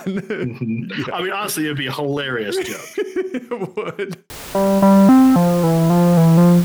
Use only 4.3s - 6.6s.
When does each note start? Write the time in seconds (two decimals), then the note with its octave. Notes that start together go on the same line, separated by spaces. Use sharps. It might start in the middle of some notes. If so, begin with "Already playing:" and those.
4.55 G3
4.82 G3
5.09 C4
5.36 F3
5.63 E3
5.90 F3
6.17 E3
6.38 F3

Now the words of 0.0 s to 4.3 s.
Mhm. I mean, honestly, it'd be a hilarious joke. it would.